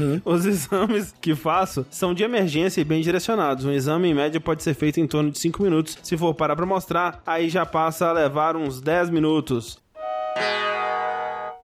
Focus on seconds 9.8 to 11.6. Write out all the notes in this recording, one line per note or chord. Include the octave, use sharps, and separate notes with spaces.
D#5 F#5
B2 G#3
A#4 F#5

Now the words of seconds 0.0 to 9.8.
Os exames que faço são de emergência e bem direcionados. Um exame em média pode ser feito em torno de 5 minutos. Se for parar pra mostrar, aí já passa a levar uns 10 minutos.